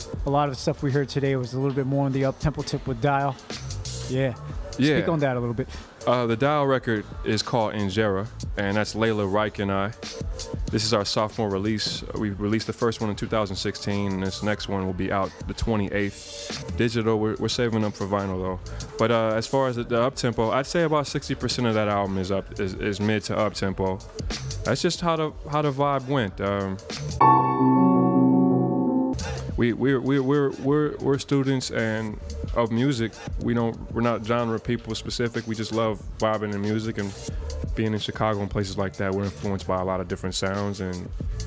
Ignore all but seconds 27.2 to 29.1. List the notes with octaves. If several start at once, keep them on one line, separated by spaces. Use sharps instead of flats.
C2 A5 C#6
C2
C3
F#3
C2
C3
F#3
C2
C4
C4